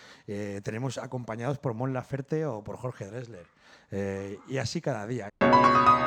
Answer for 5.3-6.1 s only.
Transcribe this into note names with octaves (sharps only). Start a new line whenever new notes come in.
C#2 B2 C#5
B5
C#6
D#6
D#6